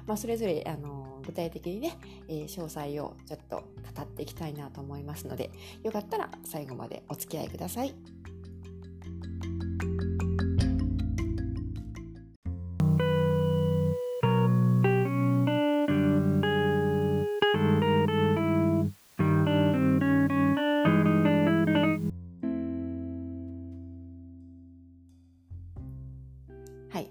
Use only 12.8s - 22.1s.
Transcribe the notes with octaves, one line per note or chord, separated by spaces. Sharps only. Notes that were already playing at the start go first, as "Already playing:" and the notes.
Already playing: F#2 D#3
B4
B2 F#3 A#4
G4
C#4
D4
F#2 D3 G3 D4
G#4
G#4
G2 D#3 G#3 A4
A#4
A4
E4
G2 D#3 G3
D4
C4
C#4
C#4
D4
G2 E3 G#3 D#4
D#4
D4
E4
D#4
D4
D#4